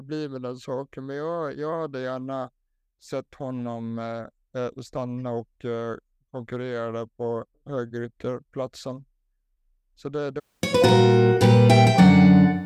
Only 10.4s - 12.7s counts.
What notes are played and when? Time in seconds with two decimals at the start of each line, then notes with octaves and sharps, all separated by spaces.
10.63 C#5
10.74 B4
10.84 A#2 G3 F#4 A#4
11.41 A#2 G3 G4 B4
11.69 E5 G5
11.87 G5
11.98 F#2 D3 F#3 D5 F#5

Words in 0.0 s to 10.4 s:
blir med den saken, men jag, jag hade gärna sett honom eh, eh stanna och eh, konkurrera på högerytterplatsen. Så det, det